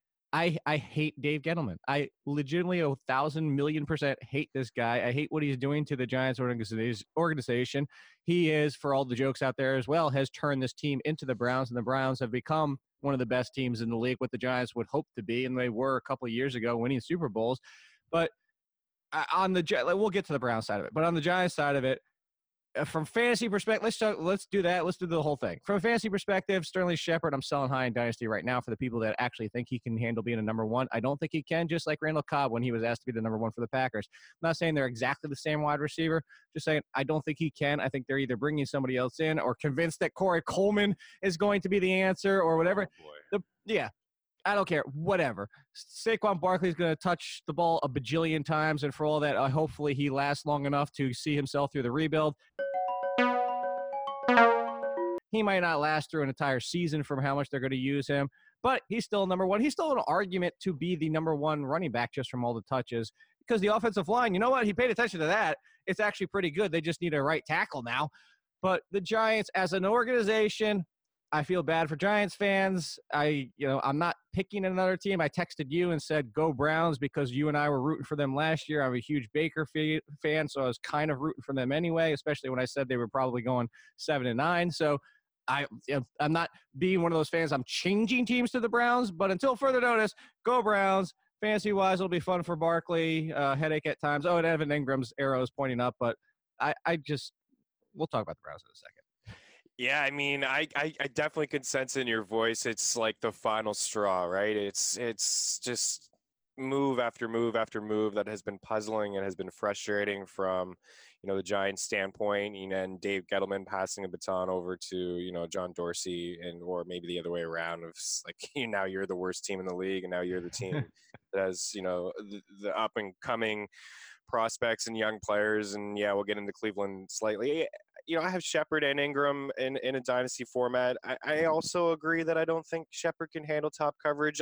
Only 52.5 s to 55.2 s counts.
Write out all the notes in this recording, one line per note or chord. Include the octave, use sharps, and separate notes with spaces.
C#5
F#5
B5
C#5
B3 C#5
F#5
B5
C#5
C#5
G#5
C#6
C#5
B3
A#3 C#5
G#5
C#6
C#5
F4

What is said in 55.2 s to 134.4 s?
He might not last through an entire season from how much they're going to use him, but he's still number one. He's still an argument to be the number one running back just from all the touches because the offensive line, you know what? He paid attention to that. It's actually pretty good. They just need a right tackle now. But the Giants, as an organization, I feel bad for Giants fans. I, you know, I'm not picking another team. I texted you and said go Browns because you and I were rooting for them last year. I'm a huge Baker fan, so I was kind of rooting for them anyway, especially when I said they were probably going seven and nine. So I, I'm not being one of those fans. I'm changing teams to the Browns, but until further notice, go Browns. Fantasy wise, it'll be fun for Barkley. Uh, headache at times. Oh, and Evan Engram's arrow is pointing up, but I, I just we'll talk about the Browns in a second. Yeah, I mean, I, I, I, definitely can sense in your voice. It's like the final straw, right? It's it's just move after move after move that has been puzzling and has been frustrating from you know the Giants standpoint you know, and Dave Gettleman passing a baton over to you know John Dorsey and or maybe the other way around of like you now you're the worst team in the league and now you're the team that has you know the, the up and coming prospects and young players. And yeah we'll get into Cleveland slightly you know, I have Shepard and Engram in, in a dynasty format. I, I also agree that I don't think Shepard can handle top coverage.